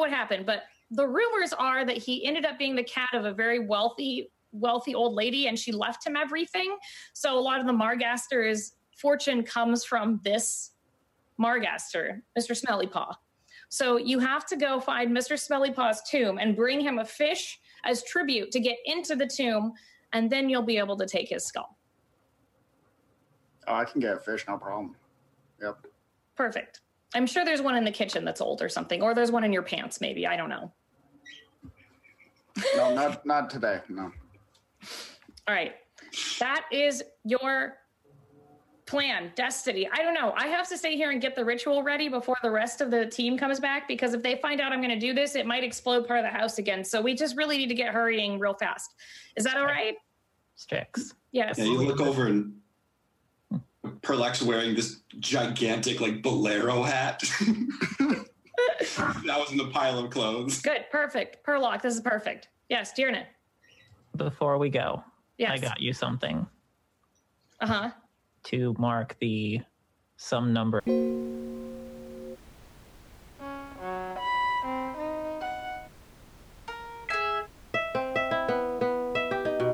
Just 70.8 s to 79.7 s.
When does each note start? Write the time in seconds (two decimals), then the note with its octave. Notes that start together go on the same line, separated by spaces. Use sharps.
70.87 A#3 F#4 C5
73.40 C#4
73.79 F#3
74.19 B5
74.66 C4
74.98 D#4
75.41 F#5
76.68 A#4
77.10 G#4 E5 G#5
77.74 E5
77.95 C4
78.16 E5
78.31 E4
78.48 B3
78.81 B3
79.15 E5
79.31 G4
79.45 D#4
79.60 B2